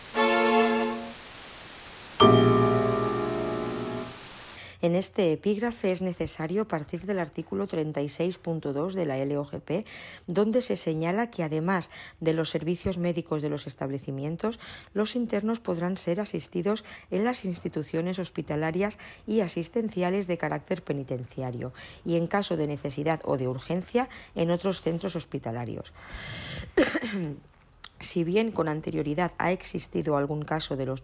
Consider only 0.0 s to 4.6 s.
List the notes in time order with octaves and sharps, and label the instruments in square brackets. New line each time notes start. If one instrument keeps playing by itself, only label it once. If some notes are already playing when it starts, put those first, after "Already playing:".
[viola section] A#3 F4 A4 C#5 F5 A5
[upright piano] A#1 B2 G#3 G4 D6 G7